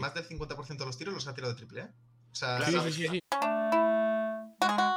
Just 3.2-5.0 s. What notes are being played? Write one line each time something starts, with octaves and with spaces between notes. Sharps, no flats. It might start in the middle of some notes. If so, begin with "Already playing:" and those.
C#4
A3 D4
E4
G#3 F#4
G#4
F#4